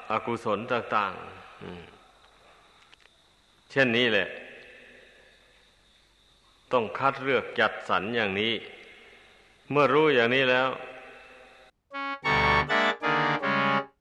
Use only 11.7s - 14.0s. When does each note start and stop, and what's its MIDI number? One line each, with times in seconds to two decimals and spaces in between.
11.93 12.13 61
12.24 12.60 38
12.24 12.60 47
12.24 12.60 55
12.24 12.60 69
12.24 12.60 82
12.24 12.60 85
12.69 12.90 56
12.69 12.90 58
12.69 12.90 62
12.69 12.90 76
12.69 12.90 78
12.69 12.90 93
13.02 13.35 50
13.02 13.35 51
13.02 13.35 58
13.02 13.35 68
13.02 13.35 74
13.41 13.77 49
13.41 13.77 55
13.41 13.77 56
13.41 13.77 61